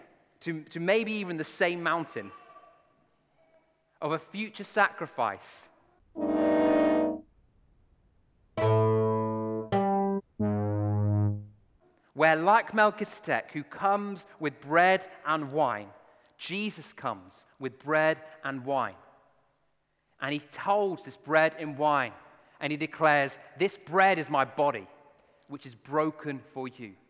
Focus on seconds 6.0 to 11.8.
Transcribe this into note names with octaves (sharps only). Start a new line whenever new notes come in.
G2 A3 B3 D4 D#4
A2 E4
G3
G#2